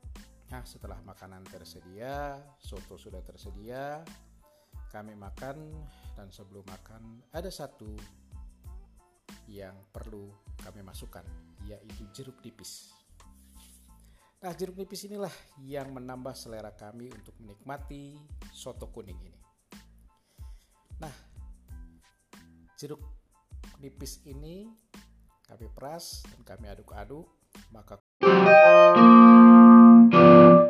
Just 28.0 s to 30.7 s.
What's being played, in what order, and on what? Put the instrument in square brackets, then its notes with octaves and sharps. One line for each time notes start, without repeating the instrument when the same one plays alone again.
[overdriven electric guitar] F#3 G4 [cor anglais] C4
[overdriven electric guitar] D#5 [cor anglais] G5
[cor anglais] F3
[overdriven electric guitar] A#3
[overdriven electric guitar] F3 B3 [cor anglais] D5